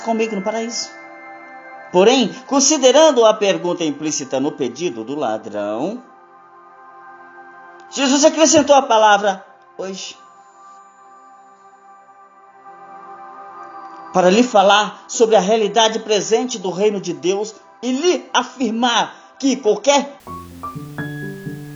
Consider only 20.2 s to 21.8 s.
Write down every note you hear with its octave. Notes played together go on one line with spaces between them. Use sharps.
F2 C#6
C4
D6
D3
D3 G#6
G3
D3